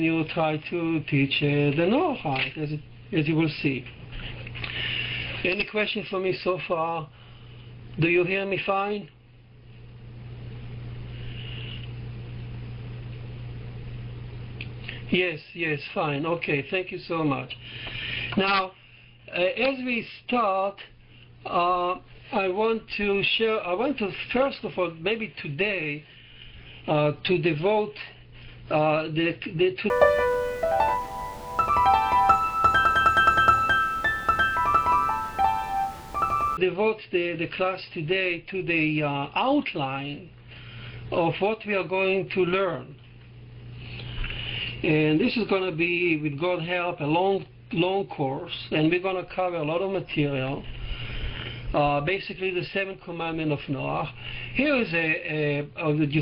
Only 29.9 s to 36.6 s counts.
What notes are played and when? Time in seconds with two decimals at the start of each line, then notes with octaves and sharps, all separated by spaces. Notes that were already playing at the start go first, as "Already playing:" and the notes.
Already playing: B4 D5
30.01 D5
30.18 B4
30.63 E5
30.71 G5
30.80 A5
30.88 B5
31.59 E6
31.68 D6
31.77 B5
31.86 G5
31.94 A5
32.12 B5
32.29 E6
32.64 E6
32.74 G6
32.85 E6
32.96 G6
33.06 E6
33.17 G6
33.27 E6
33.37 G6
33.48 E6
33.69 G6
34.04 A6
34.29 E6
34.39 G6
34.57 B5
34.66 D6
34.74 E6
34.86 B5
34.92 D6
35.09 A5
35.39 G5
35.44 A5
36.14 D6
36.22 E6
36.30 D6
36.41 D6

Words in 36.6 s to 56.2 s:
devote the, the class today to the uh, outline of what we are going to learn. And this is going to be, with God help, a long, long course, and we're going to cover a lot of material. Uh, basically, the seventh commandment of Noah. Here is a, a, a you